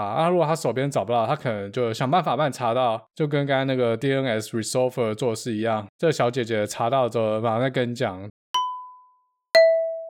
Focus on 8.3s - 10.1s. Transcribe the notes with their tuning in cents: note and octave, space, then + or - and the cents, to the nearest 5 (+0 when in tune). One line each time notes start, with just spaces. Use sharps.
B5 +25
E5 -10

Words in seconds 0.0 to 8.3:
啊，如果她手边找不到，她可能就想办法帮你查到，就跟刚才那个 DNS Resolver 做事一样。这个小姐姐查到之后，马上再跟你讲。